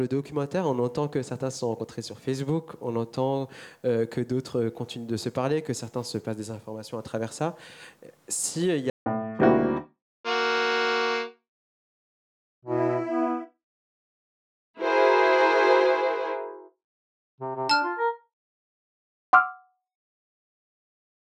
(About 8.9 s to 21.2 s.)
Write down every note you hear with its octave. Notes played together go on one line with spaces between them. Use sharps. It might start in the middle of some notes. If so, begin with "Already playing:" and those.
A2
G#1 D2 G3 A#3 E4 F#4
A#3 F#4
B2 E4
B3
E4 F#4 G#4 A#4 C5
C3
C3
D4 A5 F6
F4
A#4
F#5 C6 D6 E6 F6